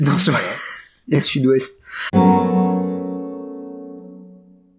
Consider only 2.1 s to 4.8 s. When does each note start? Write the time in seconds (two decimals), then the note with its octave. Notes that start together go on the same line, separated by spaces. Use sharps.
2.13 F#3 A3 B3 C#4 A#4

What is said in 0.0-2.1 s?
Non, c'est- Il y a Sud-Ouest.